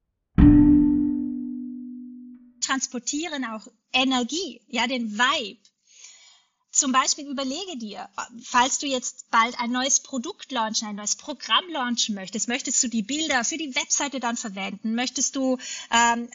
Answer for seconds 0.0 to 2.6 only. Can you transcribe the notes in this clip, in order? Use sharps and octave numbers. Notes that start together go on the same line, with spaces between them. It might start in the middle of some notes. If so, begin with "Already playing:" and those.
B3 D4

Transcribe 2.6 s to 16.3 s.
transportieren auch Energie, ja, den Vibe. Zum Beispiel überlege dir, falls du jetzt bald ein neues Produkt launchen, ein neues Programm launchen möchtest, möchtest du die Bilder für die Webseite dann verwenden? Möchtest du, ähm,